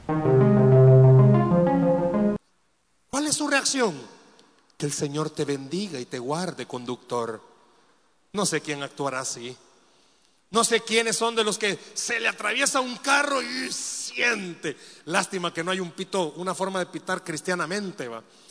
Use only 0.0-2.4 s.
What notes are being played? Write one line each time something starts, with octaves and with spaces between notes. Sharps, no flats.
D#3
C3
G#3
C3
C3
C3
C3
G#3
F4
F3
C#4
F3
F3
G#3